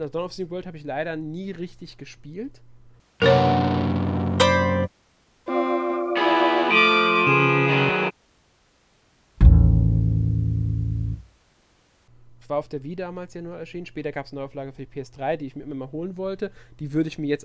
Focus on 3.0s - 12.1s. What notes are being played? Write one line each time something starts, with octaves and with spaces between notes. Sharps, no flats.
F#2 C3 A#3 B3 D4 A#4 B4 C#5
C5 D5 B5
C4 F4 D5
B3 E4 G#4
F3 A3 D6 D7 D#7
C#3 G#4 B4 E7
D#3 F#3
A1 D#2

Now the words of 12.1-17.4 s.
War auf der Wii damals ja nur erschienen. Später gab es eine Neuauflage für die PS3, die ich mir immer mal holen wollte. Die würde ich mir jetzt